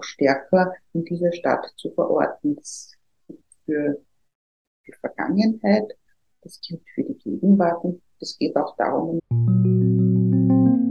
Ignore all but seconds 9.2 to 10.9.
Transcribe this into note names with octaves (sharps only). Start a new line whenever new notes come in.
A#2
F#3
F#4
C4
F#3
A#2
C4
C4
A#3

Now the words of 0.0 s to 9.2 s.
stärker in dieser Stadt zu verorten. Das gilt für die Vergangenheit, das gilt für die Gegenwart und es geht auch darum,